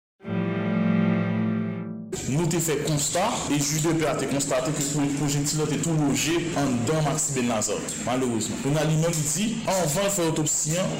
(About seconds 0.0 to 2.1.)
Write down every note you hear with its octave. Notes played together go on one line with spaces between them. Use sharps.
A2 E3 F3 G3